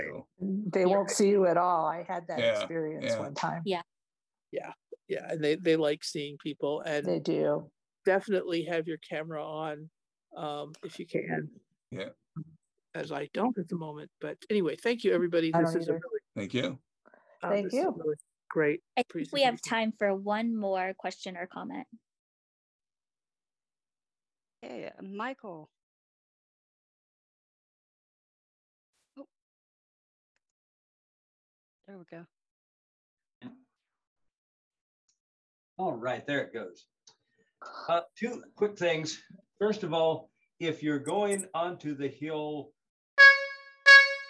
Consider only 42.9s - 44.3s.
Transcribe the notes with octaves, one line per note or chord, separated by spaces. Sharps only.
C#5
C#5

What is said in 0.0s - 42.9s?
you. They won't see you at all. I had that yeah. experience one time. Yeah. Yeah. Yeah. And they, they like seeing people and they do. Definitely have your camera on um, if you can. Yeah as I don't at the moment. But anyway, thank you, everybody. This is either. a really thank you. Uh, thank you. Really great. I think we have time for one more question or comment. Hey, Michael. Oh. There we go. All right, there it goes. Uh, two quick things. First of all, if you're going onto the hill